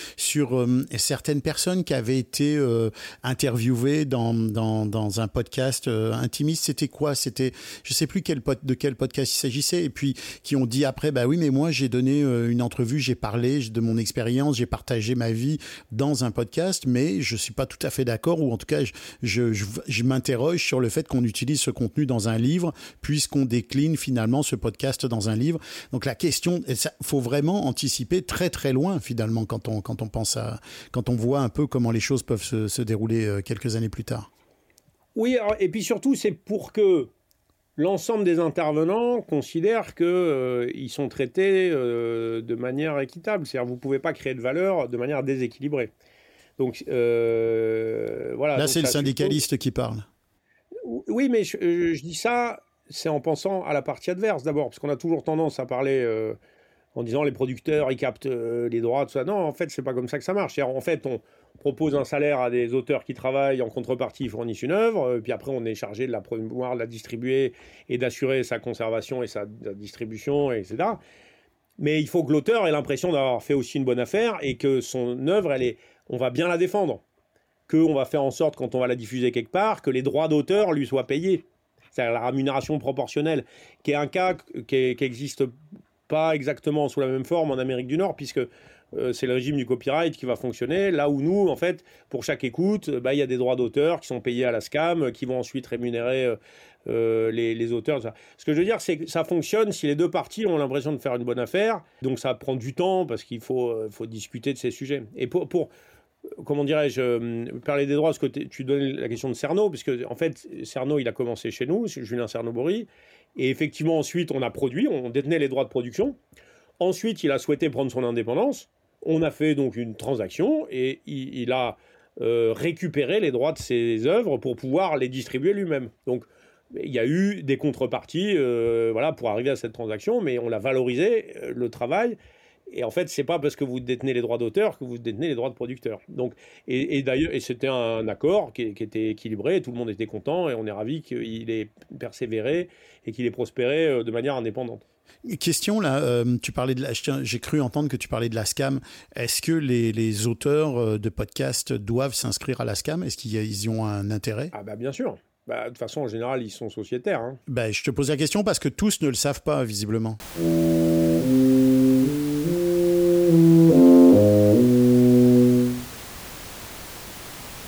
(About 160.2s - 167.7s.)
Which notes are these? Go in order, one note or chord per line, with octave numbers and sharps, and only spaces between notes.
E2
C3
D3
F3
E3
F2
G#2
B2